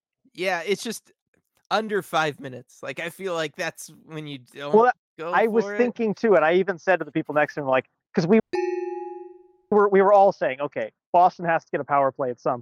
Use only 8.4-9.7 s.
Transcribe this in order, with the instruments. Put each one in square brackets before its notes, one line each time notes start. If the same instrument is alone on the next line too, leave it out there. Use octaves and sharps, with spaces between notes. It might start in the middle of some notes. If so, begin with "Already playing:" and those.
[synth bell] F4 F#4 G#5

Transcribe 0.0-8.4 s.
Yeah, it's just under five minutes. Like I feel like that's when you don't. Well, I was it. thinking too, and I even said to the people next to me, like, because we